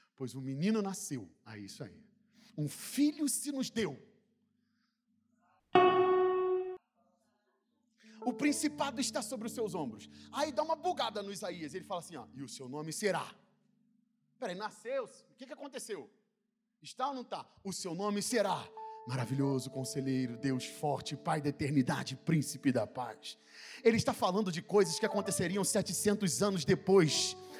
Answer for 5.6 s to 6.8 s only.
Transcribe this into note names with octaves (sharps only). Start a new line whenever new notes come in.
F#4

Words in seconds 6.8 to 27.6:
O principado está sobre os seus ombros. Aí dá uma bugada no Isaías. Ele fala assim: ó, e o seu nome será Peraí, nasceu? O que, que aconteceu? Está ou não está? O seu nome será maravilhoso conselheiro, Deus forte, Pai da eternidade, príncipe da paz. Ele está falando de coisas que aconteceriam 700 anos depois,